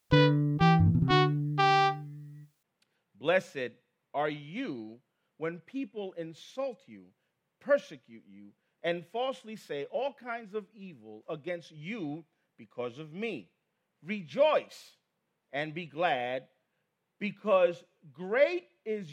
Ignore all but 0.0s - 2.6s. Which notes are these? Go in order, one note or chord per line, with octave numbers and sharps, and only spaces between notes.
D3 B4
E3 G4
G2
A2
B2
C3
D3 F#4
G4